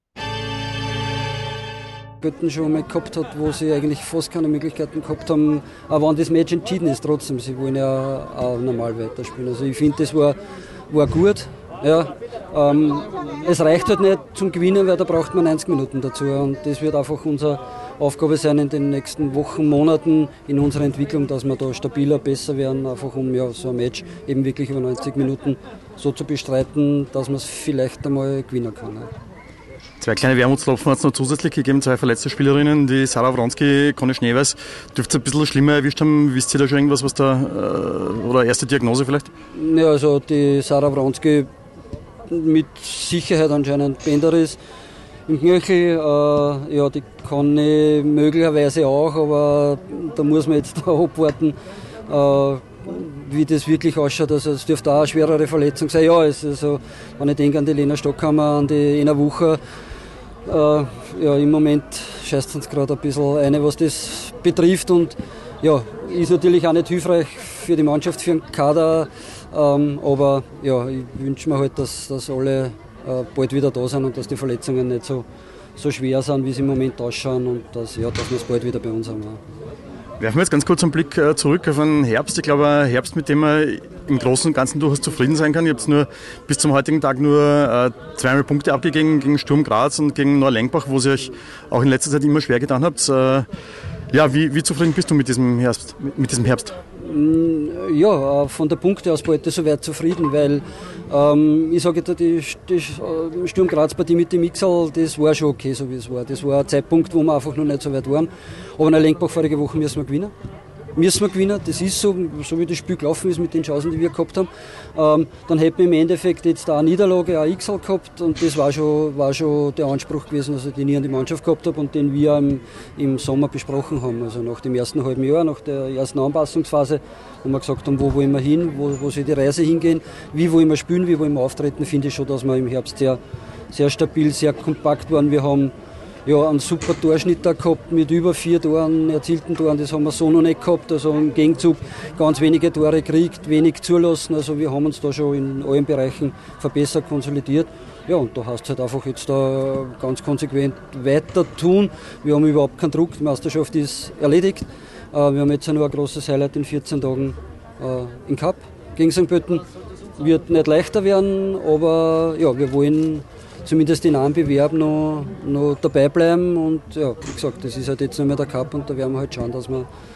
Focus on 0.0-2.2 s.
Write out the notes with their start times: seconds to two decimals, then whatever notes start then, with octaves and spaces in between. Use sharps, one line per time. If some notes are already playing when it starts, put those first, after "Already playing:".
0.17 A1 C#3 A4 D5 A5 G6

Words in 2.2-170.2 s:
Götten schon mal gehabt hat, wo sie eigentlich fast keine Möglichkeiten gehabt haben, auch wenn das Match entschieden ist trotzdem. Sie wollen ja auch normal weiterspielen. Also ich finde, das war, war gut. Ja, ähm, es reicht halt nicht zum Gewinnen, weil da braucht man 90 Minuten dazu. Und das wird einfach unsere Aufgabe sein in den nächsten Wochen, Monaten in unserer Entwicklung, dass wir da stabiler, besser werden, einfach um ja, so ein Match eben wirklich über 90 Minuten so zu bestreiten, dass man es vielleicht einmal gewinnen kann. Ja. Zwei kleine Wermutstropfen hat es noch zusätzlich gegeben, zwei verletzte Spielerinnen, die Sarah Wronski, Conny Schneeweiß. Dürfte es ein bisschen schlimmer erwischt haben? Wisst ihr da schon irgendwas, was da, äh, oder erste Diagnose vielleicht? Ja, also die Sarah Wronski mit Sicherheit anscheinend Bänderriss im Knöchel. Äh, ja, die kann ich möglicherweise auch, aber da muss man jetzt abwarten, äh, wie das wirklich ausschaut. Also es dürfte auch eine schwerere Verletzung sein. Ja, es also, wenn ich denke an die Lena Stockhammer, an die Ena Wucher, äh, ja, im Moment scheißt uns gerade ein bisschen eine, was das betrifft und ja, ist natürlich auch nicht hilfreich für die Mannschaft, für den Kader. Ähm, aber ja, ich wünsche mir halt, dass, dass alle äh, bald wieder da sind und dass die Verletzungen nicht so, so schwer sind, wie sie im Moment ausschauen und dass, ja, dass wir es bald wieder bei uns haben. Werfen wir jetzt ganz kurz einen Blick äh, zurück auf einen Herbst. Ich glaube, ein Herbst, mit dem man im Großen und Ganzen durchaus zufrieden sein kann. Ihr habt nur bis zum heutigen Tag nur äh, zweimal Punkte abgegeben gegen Sturm Graz und gegen Neulenkbach, wo ihr euch auch in letzter Zeit immer schwer getan habt. Äh, ja, wie, wie zufrieden bist du mit diesem Herbst? Mit diesem Herbst? Mm, ja, von der Punkteausbeute soweit zufrieden, weil ähm, ich sage, die, die äh, Sturm Graz-Partie mit dem Mixel, das war schon okay, so wie es war. Das war ein Zeitpunkt, wo wir einfach noch nicht so weit waren. Aber in Lenkbach vorige Woche müssen wir gewinnen müssen wir gewinnen. Das ist so, so wie das Spiel gelaufen ist mit den Chancen, die wir gehabt haben. Ähm, dann hätten wir im Endeffekt jetzt da eine Niederlage, ein XL gehabt und das war schon, war schon der Anspruch gewesen, also den ich an die Mannschaft gehabt habe und den wir im, im Sommer besprochen haben. Also nach dem ersten halben Jahr, nach der ersten Anpassungsphase, wo wir gesagt haben, wo wollen wir hin, wo, wo soll die Reise hingehen, wie wollen wir spielen, wie wollen wir auftreten, finde ich schon, dass wir im Herbst sehr, sehr stabil, sehr kompakt waren. Wir haben ja, einen super Torschnitt da gehabt mit über vier Toren, erzielten Toren. Das haben wir so noch nicht gehabt. Also im Gegenzug ganz wenige Tore gekriegt, wenig zulassen. Also wir haben uns da schon in allen Bereichen verbessert, konsolidiert. Ja, und da hast du halt einfach jetzt da ganz konsequent weiter tun. Wir haben überhaupt keinen Druck, die Meisterschaft ist erledigt. Äh, wir haben jetzt nur ein großes Highlight in 14 Tagen äh, im Cup gegen St. Pölten. Wird nicht leichter werden, aber ja, wir wollen zumindest in einem Bewerb noch, noch dabei bleiben. Und ja, wie gesagt, das ist halt jetzt nicht mehr der Cup und da werden wir halt schauen, dass wir,